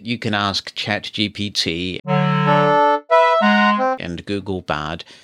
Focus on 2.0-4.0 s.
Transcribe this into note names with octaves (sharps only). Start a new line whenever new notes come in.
D3 F#3
D4 A4
B4 E5
G#3 F#5 A#5
C4